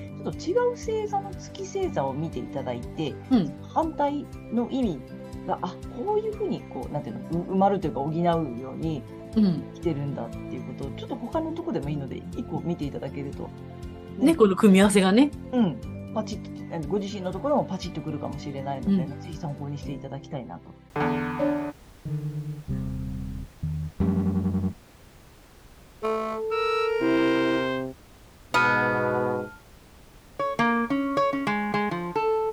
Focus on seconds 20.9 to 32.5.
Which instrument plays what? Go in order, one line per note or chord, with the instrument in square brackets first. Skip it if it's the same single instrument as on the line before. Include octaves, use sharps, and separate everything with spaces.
[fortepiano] E2 D3
[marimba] D4 C#5 D5
[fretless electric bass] D3 D#3
D#1 C3 G3
E2 D#3
[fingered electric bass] F#2 G3 [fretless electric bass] F3 A3 C#4
[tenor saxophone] A3 [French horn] A4
[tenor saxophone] A#4 [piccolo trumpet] E6
[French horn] C3 [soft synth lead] E4 [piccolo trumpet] C5
[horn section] G#2 B2 [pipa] B3 [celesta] A5 F6 D#7
[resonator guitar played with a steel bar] C#5
A#3
C#4
C#5
C#4
G#3
G#3
F3
A4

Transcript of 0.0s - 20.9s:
ちょっと違う星座の月星座を見ていただいて、うん。反対の意味が、あ、こういうふうに、こう、なんていうの、う埋まるというか補うようにうん。来てるんだっていうことを、ちょっと他のとこでもいいので、一個見ていただけると、ね、この組み合わせがね。うん、パチッと、ご自身のところもパチッとくるかもしれないので、うんぜひ参考にしていただきたいなと